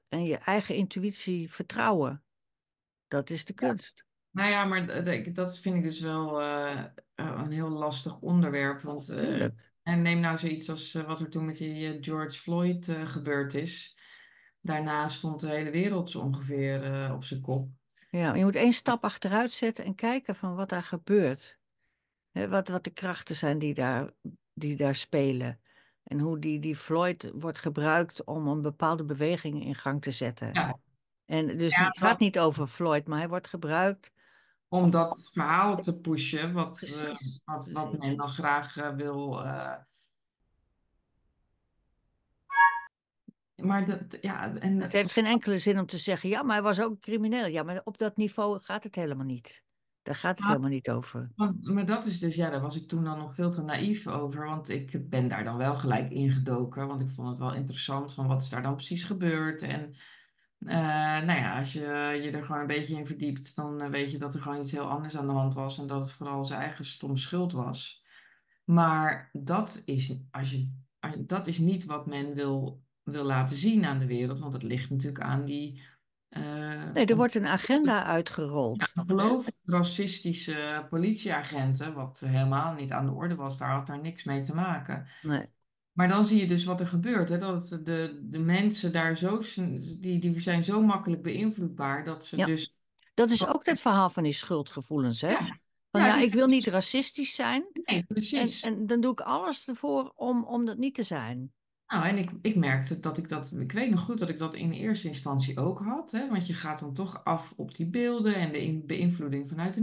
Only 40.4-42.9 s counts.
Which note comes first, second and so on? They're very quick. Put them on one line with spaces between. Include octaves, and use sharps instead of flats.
C#6 G#6 A#5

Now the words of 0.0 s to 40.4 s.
En je eigen intuïtie vertrouwen. Dat is de kunst. Nou ja, maar dat vind ik dus wel eh, een heel lastig onderwerp. Want eh. En neem nou zoiets als eh, wat er toen met die George Floyd eh, gebeurd is. Daarna stond de hele wereld zo ongeveer eh, op zijn kop. Ja, je moet één stap achteruit zetten en kijken van wat daar gebeurt. Wat, wat de krachten zijn die daar, die daar spelen. En hoe die, die Floyd wordt gebruikt om een bepaalde beweging in gang te zetten. Ja, En dus Ja, het gaat dat- niet over Floyd, maar hij wordt gebruikt. Om dat verhaal te pushen, wat, eh, wat, wat men dan graag eh, wil. eh,